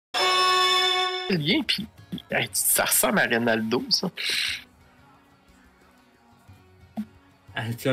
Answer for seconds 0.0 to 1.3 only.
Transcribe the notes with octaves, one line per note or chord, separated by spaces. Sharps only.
F#4 A6